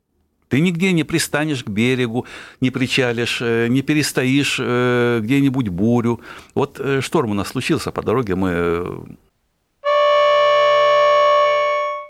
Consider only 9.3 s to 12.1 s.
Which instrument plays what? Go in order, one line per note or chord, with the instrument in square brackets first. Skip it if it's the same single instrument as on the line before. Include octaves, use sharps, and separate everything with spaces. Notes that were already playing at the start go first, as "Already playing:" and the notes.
[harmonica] D5 C#6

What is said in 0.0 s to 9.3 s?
ты нигде не пристанешь к берегу, не причалишь, э, не перестоишь э, где-нибудь бурю. Вот э, шторм у нас случился по дороге, мы